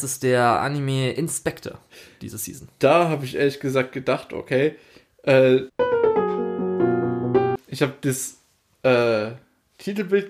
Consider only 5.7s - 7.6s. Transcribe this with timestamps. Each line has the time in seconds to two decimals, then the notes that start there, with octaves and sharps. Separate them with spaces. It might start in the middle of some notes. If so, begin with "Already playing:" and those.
5.79 B4
5.92 A#4
6.03 A4
6.16 F#3 G#4
6.37 A#3
6.59 F#3
6.80 B2 F4
7.02 B2
7.23 B2
7.35 G4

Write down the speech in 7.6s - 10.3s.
ich habe das äh, Titelbild